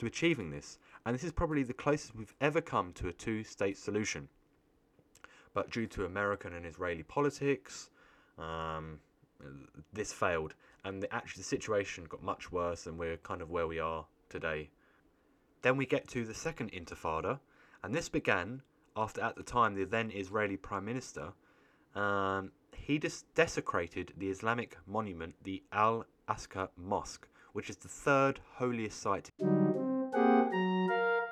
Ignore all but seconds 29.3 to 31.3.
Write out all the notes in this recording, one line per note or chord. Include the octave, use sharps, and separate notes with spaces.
D3 F#3 G3 D#4
C4
A#3 C4 G4 G#4 F#5
F#3 A#5
A#4 F5